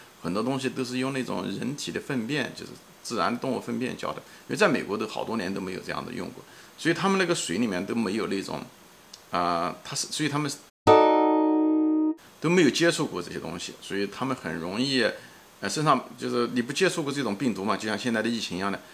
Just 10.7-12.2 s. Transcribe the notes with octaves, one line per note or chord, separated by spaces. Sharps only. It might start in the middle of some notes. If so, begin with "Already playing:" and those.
D#4 F#4 A4 D5